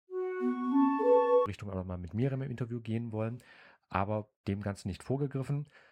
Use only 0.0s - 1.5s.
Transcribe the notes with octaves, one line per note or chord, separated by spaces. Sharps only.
F#4
B3 C#6
B3
C#4 A5
A4
B4 C#6
B4